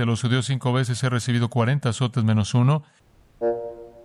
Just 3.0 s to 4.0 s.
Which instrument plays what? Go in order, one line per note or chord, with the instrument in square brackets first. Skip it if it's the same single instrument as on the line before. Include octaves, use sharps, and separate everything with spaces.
[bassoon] A#2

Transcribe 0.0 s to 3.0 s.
De los judíos cinco veces he recibido cuarenta azotes menos uno.